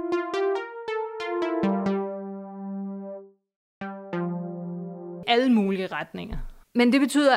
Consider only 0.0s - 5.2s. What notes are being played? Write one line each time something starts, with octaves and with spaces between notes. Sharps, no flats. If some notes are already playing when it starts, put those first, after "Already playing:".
Already playing: E4 F4
F4
G4
A#4
A4
F4
E4
G3
G3
G3
F3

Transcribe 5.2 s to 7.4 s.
alle mulige retninger. Men det betyder,